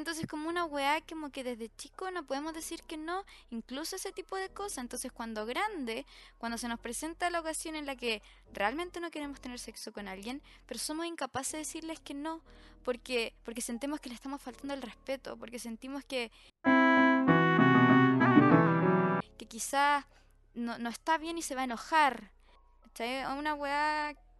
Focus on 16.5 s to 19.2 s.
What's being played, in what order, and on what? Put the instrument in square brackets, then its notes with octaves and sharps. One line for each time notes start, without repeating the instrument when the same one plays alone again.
[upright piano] C4 [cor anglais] E4
[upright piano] C4
[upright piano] E3 [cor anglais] F#4
[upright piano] C3 [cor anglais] F#4
[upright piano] B2
C3
[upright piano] B2 [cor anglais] E4
[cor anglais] G4
F#4
[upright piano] D3 [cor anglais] G4
[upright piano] E3 [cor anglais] A3
[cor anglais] G3
[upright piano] F#3 [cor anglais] G3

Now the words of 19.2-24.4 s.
que quizás no, no está bien y se va a enojar. ¿Cachai? Una weá